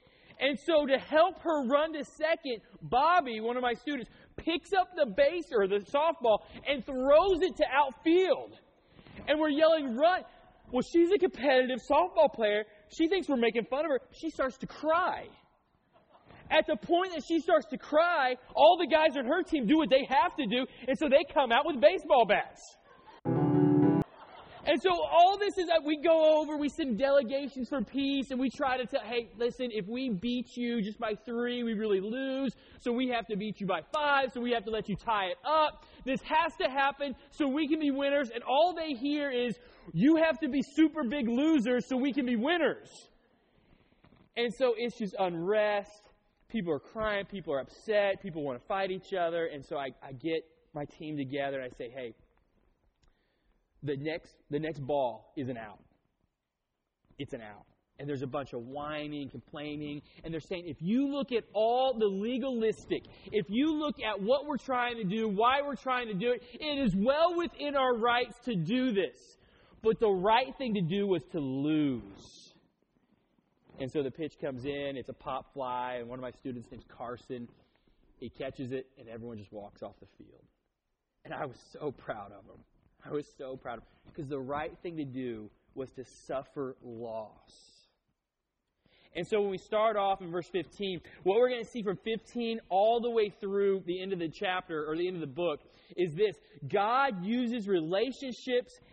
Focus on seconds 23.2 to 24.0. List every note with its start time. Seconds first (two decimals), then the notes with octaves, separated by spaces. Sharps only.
23.25 C3 E3
23.35 D3 F#3
23.54 D3 F#3
23.82 E3 G3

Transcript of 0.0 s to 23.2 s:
And so to help her run to second, Bobby, one of my students, picks up the base or the softball and throws it to outfield. And we're yelling, run. Well, she's a competitive softball player. She thinks we're making fun of her. She starts to cry. At the point that she starts to cry, all the guys on her team do what they have to do, and so they come out with baseball bats.